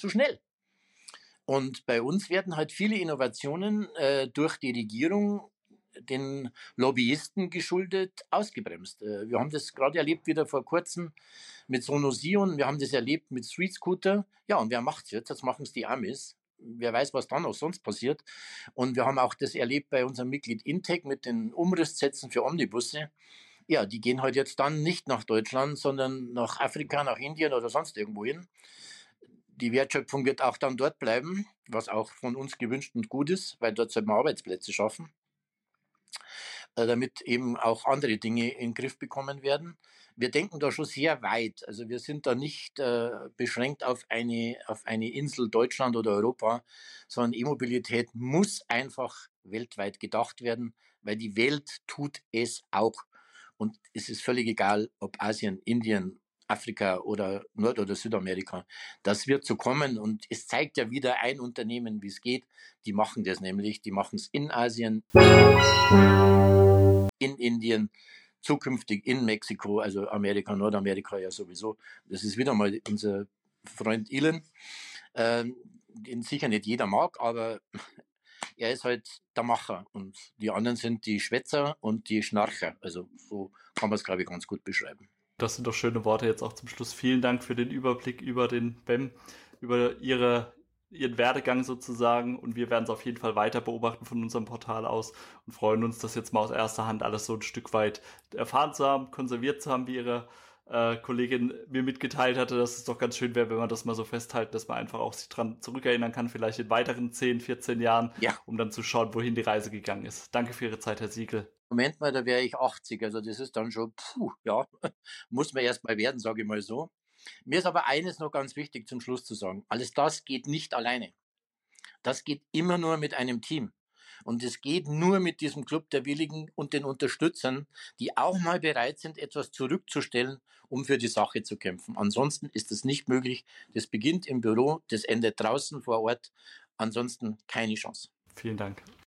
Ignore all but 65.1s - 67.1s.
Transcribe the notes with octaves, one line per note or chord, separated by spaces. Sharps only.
F2 A2 F#4 G#4 C#5 D#7
B5 F6
G2 G3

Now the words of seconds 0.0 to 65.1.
zu schnell. Und bei uns werden halt viele Innovationen äh, durch die Regierung den Lobbyisten geschuldet ausgebremst. Äh, wir haben das gerade erlebt wieder vor kurzem mit Sonosion, wir haben das erlebt mit Street Scooter. Ja, und wer macht's jetzt? Jetzt machen es die Amis. Wer weiß, was dann noch sonst passiert. Und wir haben auch das erlebt bei unserem Mitglied Intec mit den Umrisssätzen für Omnibusse. Ja, die gehen halt jetzt dann nicht nach Deutschland, sondern nach Afrika, nach Indien oder sonst irgendwo hin. Die Wertschöpfung wird auch dann dort bleiben, was auch von uns gewünscht und gut ist, weil dort sollten wir Arbeitsplätze schaffen. Äh, damit eben auch andere Dinge in den Griff bekommen werden. Wir denken da schon sehr weit. Also wir sind da nicht äh, beschränkt auf eine, auf eine Insel Deutschland oder Europa, sondern E-Mobilität muss einfach weltweit gedacht werden, weil die Welt tut es auch. Und es ist völlig egal, ob Asien, Indien, Afrika oder Nord- oder Südamerika. Das wird so kommen und es zeigt ja wieder ein Unternehmen, wie es geht. Die machen das nämlich, die machen es in Asien,